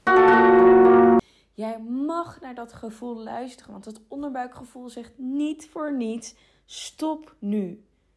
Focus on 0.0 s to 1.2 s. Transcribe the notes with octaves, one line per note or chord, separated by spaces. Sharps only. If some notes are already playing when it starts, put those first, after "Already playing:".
A#2 F#4
A4
F#4
A#2
F#3
A#3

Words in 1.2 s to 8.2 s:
Jij mag naar dat gevoel luisteren, want het onderbuikgevoel zegt niet voor niets: stop nu.